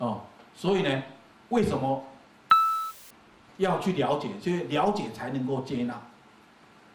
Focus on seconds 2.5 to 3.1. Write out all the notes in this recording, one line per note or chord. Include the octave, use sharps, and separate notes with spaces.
E6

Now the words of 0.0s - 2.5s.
哦，所以呢，为什么